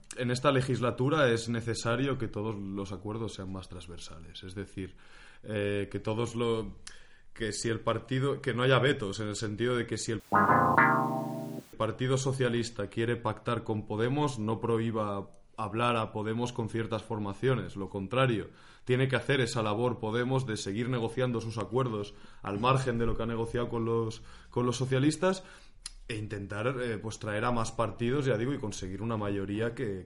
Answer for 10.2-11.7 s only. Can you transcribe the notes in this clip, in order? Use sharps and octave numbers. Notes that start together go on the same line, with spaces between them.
G2 D#3 G3 G#3 E4
F2 A#2 D3 B3 D4 G#4
C3 D#3 A#3 D4 E4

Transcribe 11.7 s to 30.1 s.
Partido Socialista quiere pactar con Podemos no prohíba hablar a Podemos con ciertas formaciones. Lo contrario, tiene que hacer esa labor Podemos de seguir negociando sus acuerdos al margen de lo que ha negociado con los, con los socialistas e intentar eh, pues traer a más partidos, ya digo, y conseguir una mayoría que,